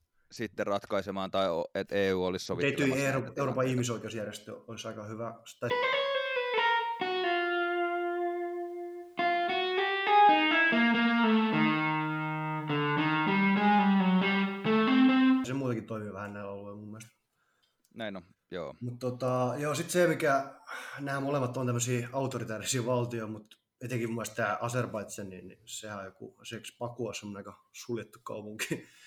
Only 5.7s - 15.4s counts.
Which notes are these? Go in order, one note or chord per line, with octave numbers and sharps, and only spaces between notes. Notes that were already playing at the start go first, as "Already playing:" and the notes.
B4
C5
C#5
C5
B4
A4
A#4
F#4
F4
F4
F#4
G4
G#4
D#4
E4
A#3
A#3
A3
D#3
D3
D#3
G3
G#3
G3
F#3
G3
A3
C4
C4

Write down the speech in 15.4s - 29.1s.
se muutenkin toimii vähän näillä alueilla mun mielestä. Näin on, joo. Mutta tota, joo, sitten se, mikä nämä molemmat on tämmöisiä autoritaarisia valtioita, mutta etenkin mun mielestä tämä Azerbaidžan, niin, niin sehän on joku, se Baku on semmoinen aika suljettu kaupunki